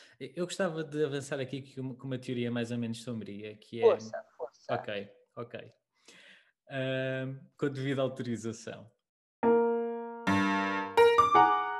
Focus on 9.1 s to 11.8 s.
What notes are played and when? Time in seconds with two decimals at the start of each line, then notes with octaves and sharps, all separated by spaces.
9.43 A#3
10.27 G2
10.97 A#4
11.18 D6
11.34 G#4 F#5 A#5